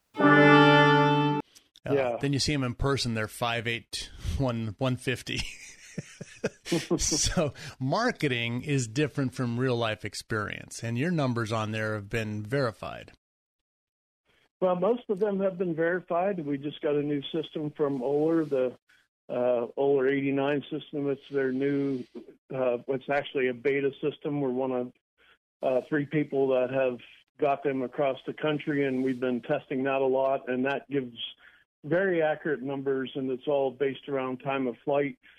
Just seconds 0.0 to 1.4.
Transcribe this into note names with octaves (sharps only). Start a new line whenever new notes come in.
D3 G3 C#4 D4 A4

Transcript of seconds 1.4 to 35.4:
uh, yeah. Then you see them in person; they're five eight one one fifty. so marketing is different from real life experience, and your numbers on there have been verified. Well, most of them have been verified. We just got a new system from Oehler, the uh, Oehler 89 system. It's their new, uh, it's actually a beta system. We're one of uh, three people that have got them across the country, and we've been testing that a lot, and that gives very accurate numbers, and it's all based around time of flight